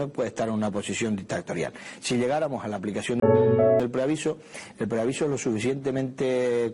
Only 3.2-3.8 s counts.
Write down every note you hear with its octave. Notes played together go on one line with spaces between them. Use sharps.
B2 A4 C#5
B2
C#5 E5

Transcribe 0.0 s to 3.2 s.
no puede estar en una posición dictatorial. Si llegáramos a la aplicación